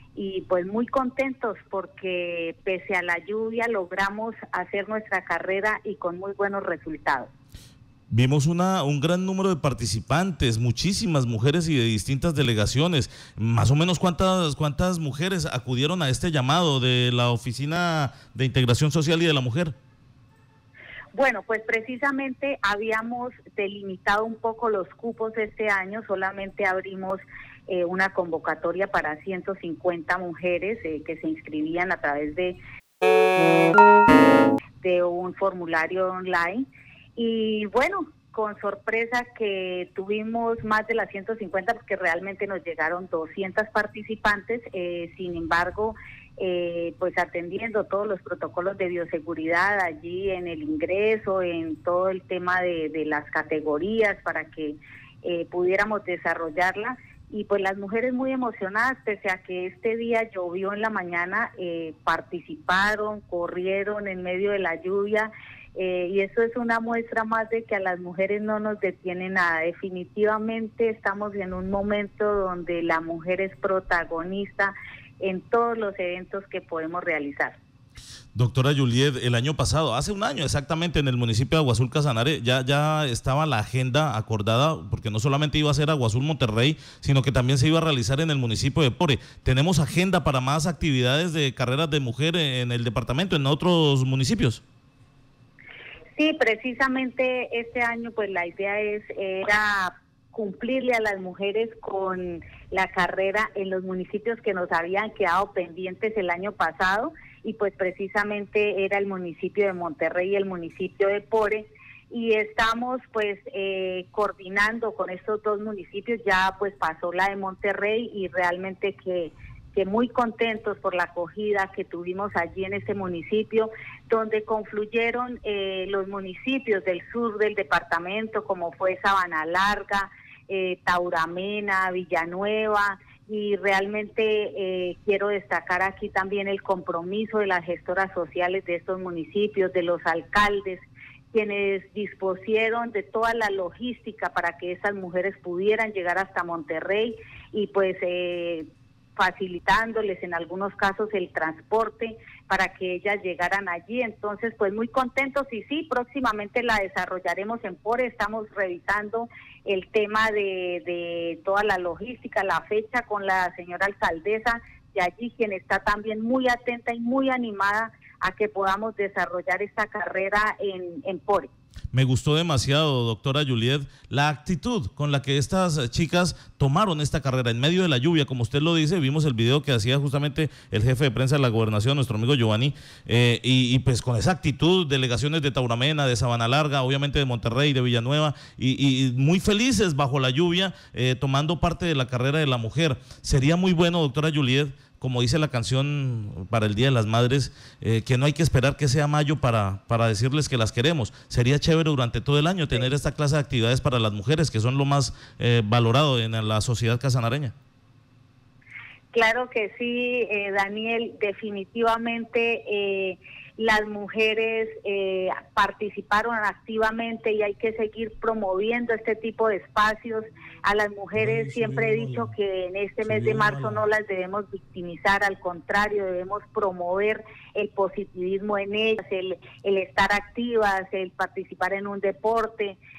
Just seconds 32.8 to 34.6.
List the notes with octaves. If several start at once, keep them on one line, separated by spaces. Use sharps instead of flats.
F#3 A4
E3
G#3 A#5 F6
A2 D#3 C4 C#4